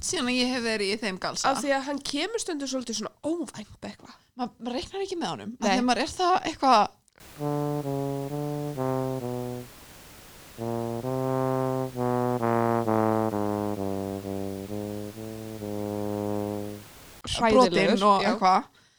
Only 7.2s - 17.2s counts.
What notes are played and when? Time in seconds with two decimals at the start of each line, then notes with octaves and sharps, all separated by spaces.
7.39 D3
7.84 C#3
8.30 D3
8.76 C3
9.21 B2
10.59 A#2
11.03 C3
11.95 B2
12.40 A#2
12.86 A2
13.31 G#2
13.77 G2
14.23 G2
14.68 G#2
15.14 A2
15.59 G#2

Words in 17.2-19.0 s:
brotinn og eitthvað